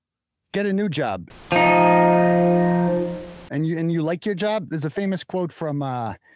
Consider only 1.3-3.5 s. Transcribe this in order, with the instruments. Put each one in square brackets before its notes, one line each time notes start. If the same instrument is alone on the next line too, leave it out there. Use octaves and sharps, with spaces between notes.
[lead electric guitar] F3 D#4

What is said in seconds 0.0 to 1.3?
Get a new job.